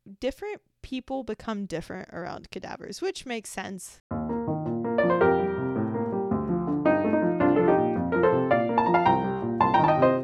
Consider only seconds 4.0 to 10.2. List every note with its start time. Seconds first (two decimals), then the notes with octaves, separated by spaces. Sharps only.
4.11 D#2
4.29 A#3
4.47 D#3
4.66 A#2
4.84 A#3
4.98 F3 D5
5.10 C5
5.21 F2 G4 A#4
5.39 G3
5.58 C3
5.76 A2
5.94 A#3
6.12 G3
6.31 D2
6.49 F3
6.67 D3
6.85 G2 D#4
7.04 A3
7.13 D#4
7.22 F3
7.40 C2 D4 F4
7.56 F3 A4
7.68 D#4 G4
7.77 A#2
7.96 F2
8.12 F3 A#4
8.23 A4 C5
8.32 C3
8.51 A#2 D5 F5
8.69 A#3
8.78 A5
8.86 F3 A#5
8.94 F5 A5
9.06 C2 G5 A#5
9.24 G3
9.42 A#2
9.60 C2 A5 C6
9.74 G5 A#5
9.79 D#3 A5
9.88 D#5 G5
9.97 C3
10.02 C5 D#5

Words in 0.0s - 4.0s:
different people become different around cadavers, which makes sense.